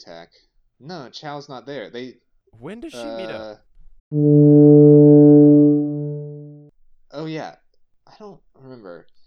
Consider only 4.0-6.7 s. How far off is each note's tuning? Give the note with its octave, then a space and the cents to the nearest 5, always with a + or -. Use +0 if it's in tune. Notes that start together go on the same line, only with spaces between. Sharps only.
D3 +5